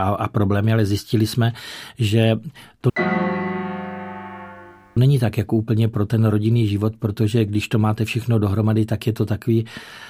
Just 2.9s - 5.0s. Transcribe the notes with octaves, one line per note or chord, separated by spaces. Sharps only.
G2 F3 F#4 D#5 B6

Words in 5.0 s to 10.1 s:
není tak jako úplně pro ten rodinný život, protože když to máte všechno dohromady, tak je to takový,